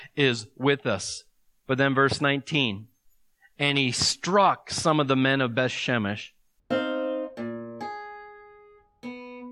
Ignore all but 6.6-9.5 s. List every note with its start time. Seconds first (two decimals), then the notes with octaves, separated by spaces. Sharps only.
6.70 C4 D#4 C5 F5
7.37 A#2
7.81 G#4
9.03 B3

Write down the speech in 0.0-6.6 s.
is with us. But then verse 19, and he struck some of the men of Beth Shemesh